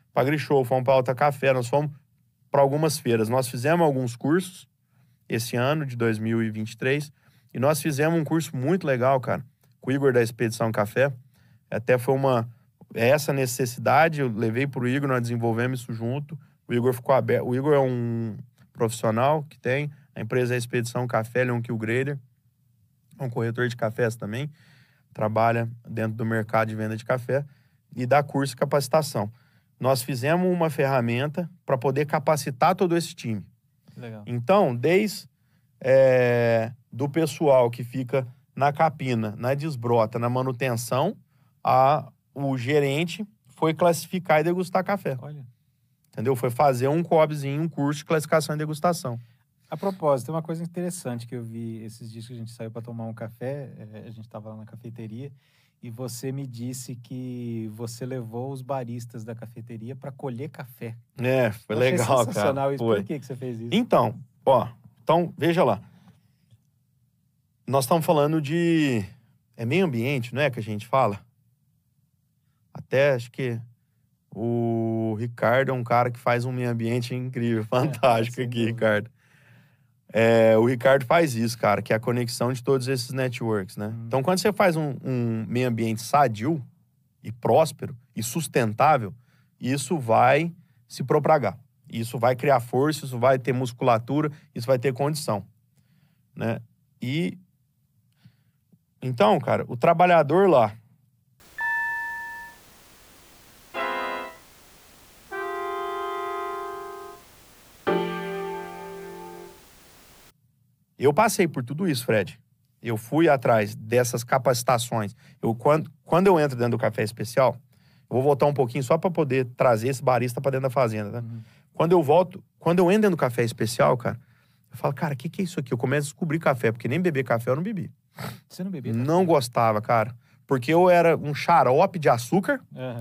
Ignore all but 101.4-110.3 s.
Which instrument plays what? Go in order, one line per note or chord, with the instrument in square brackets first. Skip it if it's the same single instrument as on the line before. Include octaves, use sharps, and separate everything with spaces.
[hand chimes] A#5 A6
[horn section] G#3 B3 C4 F4 D#5 E5
F4 G4 G#4
[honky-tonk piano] F3 A3 G4 D5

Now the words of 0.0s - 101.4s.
para Grishow, fomos para Alta Café, nós fomos para algumas feiras. Nós fizemos alguns cursos esse ano de 2023 e nós fizemos um curso muito legal, cara, com o Igor da Expedição Café. Até foi uma essa necessidade, eu levei para o Igor, nós desenvolvemos isso junto. O Igor ficou aberto. O Igor é um profissional que tem, a empresa é a Expedição Café, ele é um kill grader, é um corretor de cafés também, trabalha dentro do mercado de venda de café e dá curso de capacitação. Nós fizemos uma ferramenta para poder capacitar todo esse time. Legal. Então, desde é, do pessoal que fica na capina, na desbrota, na manutenção, a, o gerente foi classificar e degustar café. Olha. Entendeu? Foi fazer um COBzinho, um curso de classificação e degustação. A propósito, tem uma coisa interessante que eu vi esses dias que a gente saiu para tomar um café, é, a gente estava lá na cafeteria, e você me disse que você levou os baristas da cafeteria para colher café. É, foi Eu legal, sensacional cara. isso. Foi. Por que, que você fez isso? Então, ó, então, veja lá. Nós estamos falando de. É meio ambiente, não é que a gente fala? Até acho que o Ricardo é um cara que faz um meio ambiente incrível, fantástico sem aqui, dúvida. Ricardo. É, o Ricardo faz isso, cara, que é a conexão de todos esses networks, né? Hum. Então, quando você faz um, um meio ambiente sadio e próspero e sustentável, isso vai se propagar. Isso vai criar força, isso vai ter musculatura, isso vai ter condição, né? E então, cara, o trabalhador lá,